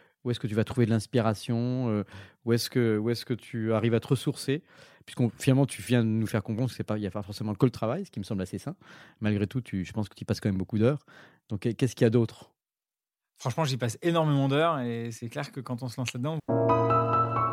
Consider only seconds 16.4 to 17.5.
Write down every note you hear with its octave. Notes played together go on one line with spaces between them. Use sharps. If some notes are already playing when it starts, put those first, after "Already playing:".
A#2 A#3 C#4 E4
B5 D#6
E6
E6
C#6 E6